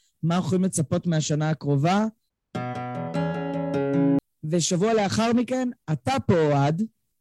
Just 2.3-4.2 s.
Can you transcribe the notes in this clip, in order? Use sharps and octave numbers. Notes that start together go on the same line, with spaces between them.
B2 B3
B2
E2
E2 C#4
E2
E2
C#3
E3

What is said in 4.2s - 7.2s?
ושבוע לאחר מכן, אתה פה, אוהד.